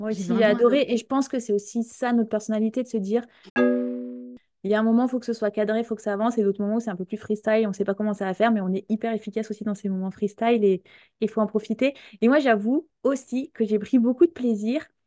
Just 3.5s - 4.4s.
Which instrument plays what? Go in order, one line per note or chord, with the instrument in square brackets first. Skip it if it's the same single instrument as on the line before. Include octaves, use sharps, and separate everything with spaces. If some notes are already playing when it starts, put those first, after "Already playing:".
[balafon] B3 F#4 B4 D5